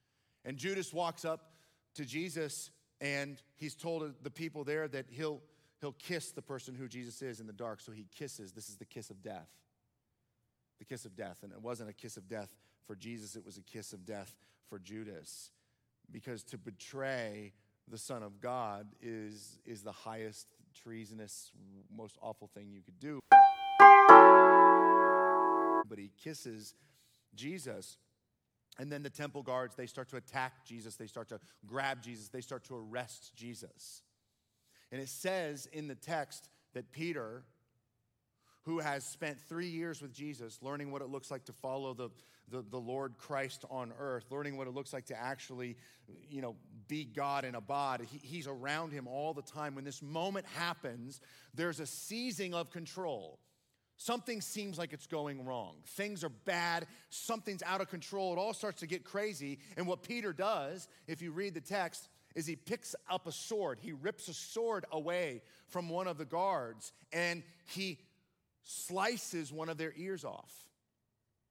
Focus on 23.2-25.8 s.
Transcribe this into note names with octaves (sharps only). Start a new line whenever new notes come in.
G5
G4 C6
F#3 C#4 E4 A4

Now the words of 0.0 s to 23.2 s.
And Judas walks up to Jesus, and he's told the people there that he'll he'll kiss the person who Jesus is in the dark. So he kisses. This is the kiss of death. The kiss of death. And it wasn't a kiss of death for Jesus, it was a kiss of death for Judas. Because to betray the Son of God is, is the highest treasonous, most awful thing you could do.